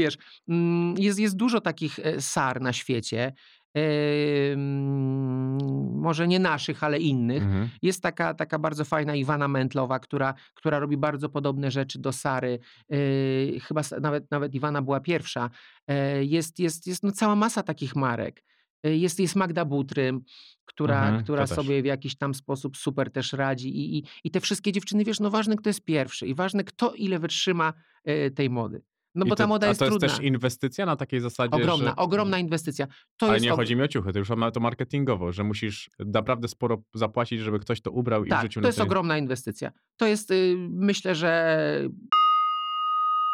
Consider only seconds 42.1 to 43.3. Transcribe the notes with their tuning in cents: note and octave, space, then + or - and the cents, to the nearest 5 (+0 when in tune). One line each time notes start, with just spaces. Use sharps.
D#6 +5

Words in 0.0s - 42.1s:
Wiesz, mm, jest, jest dużo takich e, sar na świecie, em, może nie naszych, ale innych. Mhm. Jest taka, taka bardzo fajna Iwana Mentlowa, która, która robi bardzo podobne rzeczy do Sary. Yy, chyba nawet, nawet Iwana była pierwsza. Yy, jest jest, jest no, cała masa takich marek. Yy, jest, jest Magda Butrym, która, Mhm, która to sobie w jakiś tam sposób super też radzi. I, i, I te wszystkie dziewczyny, wiesz, no ważne kto jest pierwszy i ważne kto ile wytrzyma yy, tej mody. No I bo to, ta moda a jest to jest trudna. też inwestycja na takiej zasadzie, Ogromna, że... ogromna inwestycja. To Ale jest nie og- chodzi mi o ciuchy, to już mamy to marketingowo, że musisz naprawdę sporo zapłacić, żeby ktoś to ubrał i Tak, wrzucił to na jest tej... ogromna inwestycja. To jest, y, myślę, że